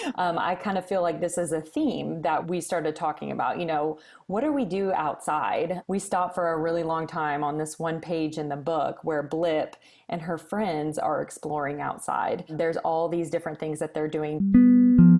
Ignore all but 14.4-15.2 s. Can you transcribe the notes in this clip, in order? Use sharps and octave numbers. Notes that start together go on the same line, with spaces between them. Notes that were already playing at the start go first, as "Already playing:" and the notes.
Already playing: G3
B3
F3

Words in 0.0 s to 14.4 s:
Um, I kind of feel like this is a theme that we started talking about. You know, what do we do outside? We stop for a really long time on this one page in the book where Blip and her friends are exploring outside. There's all these different things that they're doing.